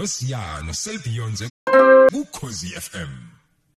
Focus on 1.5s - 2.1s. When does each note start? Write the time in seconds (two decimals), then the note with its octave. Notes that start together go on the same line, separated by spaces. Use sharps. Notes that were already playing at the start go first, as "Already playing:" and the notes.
1.67 C5
1.73 C4
1.79 G4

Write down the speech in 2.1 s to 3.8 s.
ku Khosi FM